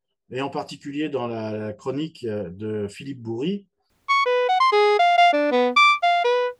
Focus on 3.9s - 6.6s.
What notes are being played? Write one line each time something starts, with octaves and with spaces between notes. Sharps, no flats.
C#6
B4
F#5
C6
G#4
F5
F5
D4
B3
D6
F5
B4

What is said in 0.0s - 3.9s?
et en particulier dans la, chronique euh, de Philippe Bourri,